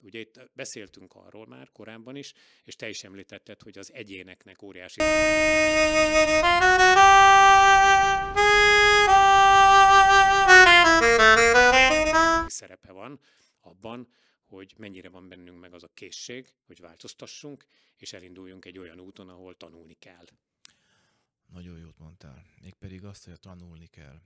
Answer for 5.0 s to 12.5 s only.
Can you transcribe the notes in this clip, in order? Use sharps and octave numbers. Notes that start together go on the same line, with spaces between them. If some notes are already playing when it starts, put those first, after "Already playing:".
Already playing: D#4
D#4
F4
F#4
F#4
G4
G#4
G4
F#4
F4
E4
A#3
A3
A#3
B3
C4
D#4
D#4
E4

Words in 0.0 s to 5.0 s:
Ugye itt beszéltünk arról már korábban is, és te is említetted, hogy az egyéneknek óriási